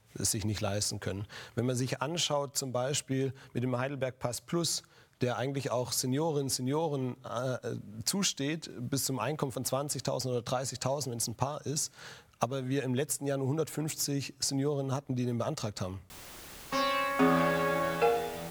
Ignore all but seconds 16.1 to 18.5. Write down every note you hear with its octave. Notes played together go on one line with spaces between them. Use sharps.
C4 C#4 C#5
E2 C4 G#4
A#4 F5 G#5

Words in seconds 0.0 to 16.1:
es sich nicht leisten können. Wenn man sich anschaut, zum Beispiel mit dem Heidelberg Pass Plus, der eigentlich auch Seniorinnen Senioren äh, zusteht, bis zum Einkommen von 20.000 oder 30.000, wenn es ein Paar ist, aber wir im letzten Jahr nur 150 Seniorinnen hatten, die den beantragt haben.